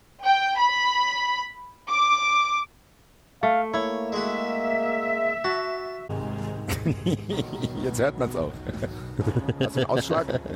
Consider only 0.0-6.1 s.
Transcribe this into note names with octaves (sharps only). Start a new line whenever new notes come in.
G5
B5
D6
A3 F5
A#3 E4 C#5
G#3 F#4 E5
F#4 A5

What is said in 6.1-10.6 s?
Jetzt hört man's auch. Hast du einen Ausschlag?